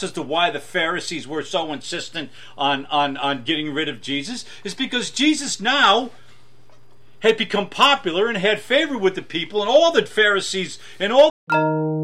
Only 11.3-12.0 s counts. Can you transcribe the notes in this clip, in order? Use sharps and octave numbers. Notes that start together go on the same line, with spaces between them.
D#3 D#5 A#5 F6